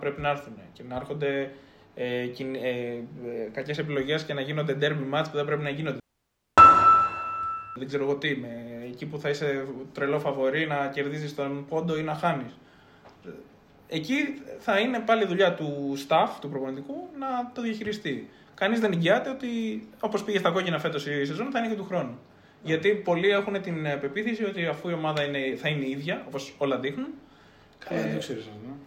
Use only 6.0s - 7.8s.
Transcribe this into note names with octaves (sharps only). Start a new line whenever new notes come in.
E6